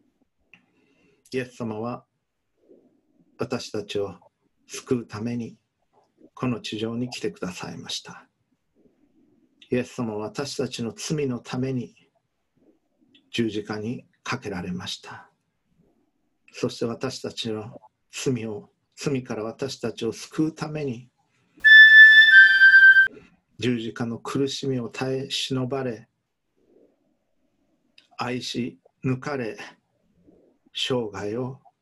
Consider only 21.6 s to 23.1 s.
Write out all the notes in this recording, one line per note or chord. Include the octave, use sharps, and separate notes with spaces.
A6
G6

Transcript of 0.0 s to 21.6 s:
イエス様は私たちを救うためにこの地上に来てくださいましたイエス様は私たちの罪のために十字架にかけられました。そして私たちの罪を、罪から私たちを救うために